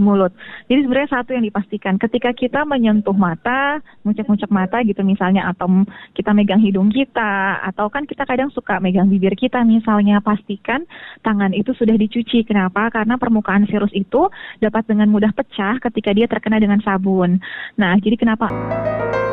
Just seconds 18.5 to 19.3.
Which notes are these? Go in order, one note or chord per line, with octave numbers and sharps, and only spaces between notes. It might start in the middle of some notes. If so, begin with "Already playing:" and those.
Already playing: A1 A2 F#3 B3 D4
E5
D#5
A#4
C5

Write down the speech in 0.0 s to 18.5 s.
mulut. Jadi sebenarnya satu yang dipastikan, ketika kita menyentuh mata, ngucek-ngucek mata gitu misalnya, atau kita megang hidung kita, atau kan kita kadang suka megang bibir kita misalnya, pastikan tangan itu sudah dicuci. Kenapa? Karena permukaan virus itu dapat dengan mudah pecah ketika dia terkena dengan sabun. Nah, jadi kenapa